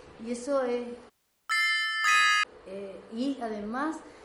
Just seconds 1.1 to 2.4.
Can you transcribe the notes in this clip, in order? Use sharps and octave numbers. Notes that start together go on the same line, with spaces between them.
E6 A6 C7
D#6 G#6 B6 D#7